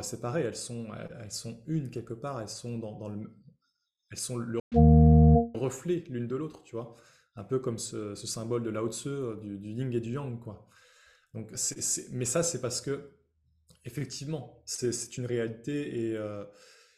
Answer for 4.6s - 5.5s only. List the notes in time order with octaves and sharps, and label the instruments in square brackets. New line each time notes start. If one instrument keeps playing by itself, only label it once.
[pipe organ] D#2 D#3 A#3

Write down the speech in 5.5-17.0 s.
reflet l'une de l'autre, tu vois. Un peu comme ce, symbole de Lao Tzu, euh, du, du yin et du yang, quoi. Donc, mais ça, c'est parce que Effectivement, c'est une réalité et euh,